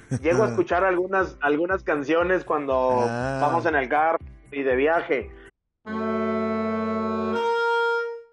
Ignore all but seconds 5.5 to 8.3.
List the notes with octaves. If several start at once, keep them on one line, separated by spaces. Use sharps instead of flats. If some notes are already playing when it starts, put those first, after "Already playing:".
F#2 A3
A#4